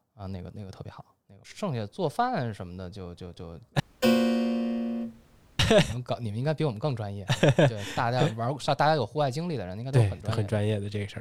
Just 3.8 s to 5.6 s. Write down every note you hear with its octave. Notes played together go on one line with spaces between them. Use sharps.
A#2 A#3 F#4 B4 C5